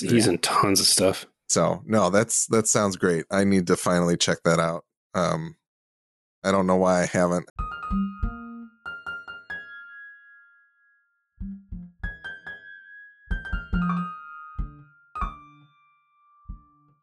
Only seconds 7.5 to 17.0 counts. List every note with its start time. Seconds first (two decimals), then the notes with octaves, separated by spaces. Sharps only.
7.59 D#3 D#6
7.71 F6
7.83 D#6
7.90 G3
8.23 A#3
8.86 F6
9.06 F6
9.28 F6
9.50 G#6
11.40 G3
11.72 F3
12.03 D#3 G#6
12.24 G6
12.47 G#6
13.31 D#3 G6
13.45 G6
13.53 D#3 F6
13.73 F3 F6
13.82 D#6
13.89 D6
13.97 D#6
14.59 D3
15.15 D#6
15.21 D3 D6
16.49 D3